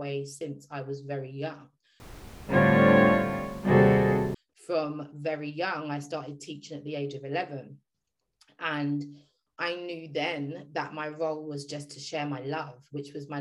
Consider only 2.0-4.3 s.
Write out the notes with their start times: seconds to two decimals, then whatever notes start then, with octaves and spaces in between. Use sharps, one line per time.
2.50 A2 D3 G3 C4 F4 C#5
3.66 D#2 C3 G3 F#4 G#4 A4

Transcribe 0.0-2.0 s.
way since i was very young.